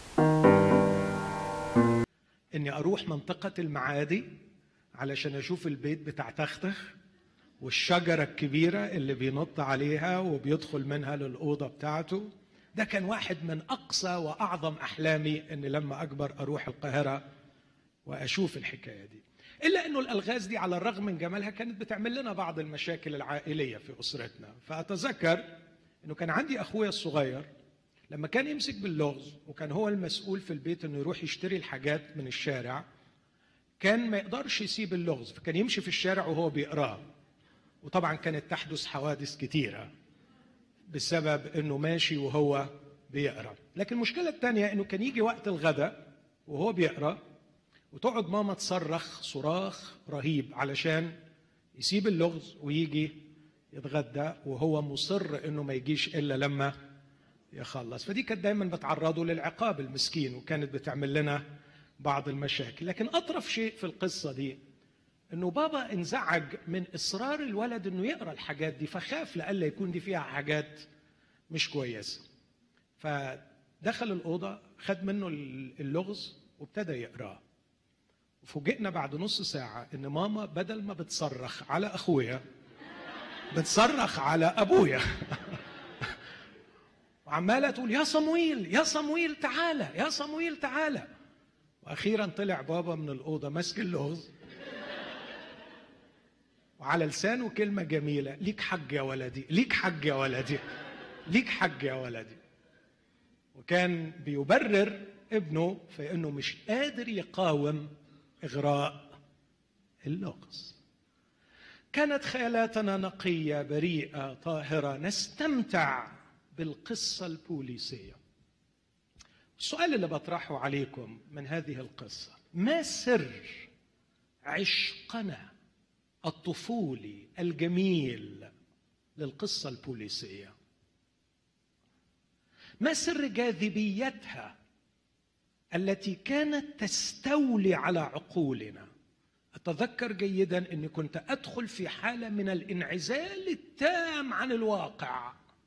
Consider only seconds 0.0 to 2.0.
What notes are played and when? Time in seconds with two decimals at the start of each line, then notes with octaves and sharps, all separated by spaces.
0.18 D#3
0.44 G2
0.71 G2
1.75 A#2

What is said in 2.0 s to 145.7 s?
إني أروح منطقة المعادي علشان أشوف البيت بتاع تختخ والشجرة الكبيرة اللي بينط عليها وبيدخل منها للأوضة بتاعته. ده كان واحد من أقصى وأعظم أحلامي إني لما أكبر أروح القاهرة وأشوف الحكاية دي. إلا إنه الألغاز دي على الرغم من جمالها كانت بتعمل لنا بعض المشاكل العائلية في أسرتنا. فأتذكر إنه كان عندي أخويا الصغير لما كان يمسك باللغز وكان هو المسؤول في البيت إنه يروح يشتري الحاجات من الشارع كان ما يقدرش يسيب اللغز فكان يمشي في الشارع وهو بيقراه. وطبعا كانت تحدث حوادث كثيره بسبب إنه ماشي وهو بيقرأ. لكن المشكلة الثانية إنه كان يجي وقت الغداء وهو بيقرأ وتقعد ماما تصرخ صراخ رهيب علشان يسيب اللغز ويجي يتغدى وهو مصر إنه ما يجيش إلا لما يخلص. فدي كانت دايما بتعرضه للعقاب المسكين وكانت بتعمل لنا بعض المشاكل. لكن أطرف شيء في القصة دي إنه بابا انزعج من إصرار الولد إنه يقرأ الحاجات دي فخاف لألا يكون دي فيها حاجات مش كويسة. فدخل الأوضة خد منه اللغز وابتدى يقراه وفوجئنا بعد نص ساعة إن ماما بدل ما بتصرخ على أخويا بتصرخ على أبويا. وعمالة تقول يا صمويل يا صمويل تعالى يا صمويل تعالى. وأخيرا طلع بابا من الأوضة ماسك اللغز. وعلى لسانه كلمة جميلة ليك حج يا ولدي ليك حج يا ولدي ليك حج يا ولدي. وكان بيبرر ابنه في إنه مش قادر يقاوم إغراء اللغز كانت خيالاتنا نقية بريئة طاهرة. نستمتع بالقصة البوليسية. السؤال اللي بطرحه عليكم من هذه القصة ما سر عشقنا الطفولي الجميل للقصة البوليسية؟ ما سر جاذبيتها التي كانت تستولي على عقولنا. أتذكر جيدا إني كنت أدخل في حالة من الانعزال التام عن الواقع.